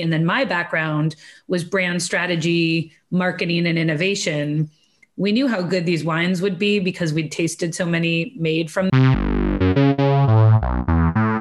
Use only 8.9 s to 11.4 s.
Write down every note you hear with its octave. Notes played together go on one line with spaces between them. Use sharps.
C3
G1
F#2
C#3
C#3
A2
B1
E2
A2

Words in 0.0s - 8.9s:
And then my background was brand strategy, marketing, and innovation we knew how good these wines would be because we'd tasted so many made from